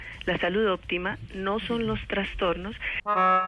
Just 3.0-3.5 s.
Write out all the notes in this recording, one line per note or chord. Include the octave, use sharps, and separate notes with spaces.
G#3
F#3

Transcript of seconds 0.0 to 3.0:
la salud óptima, no son los trastornos,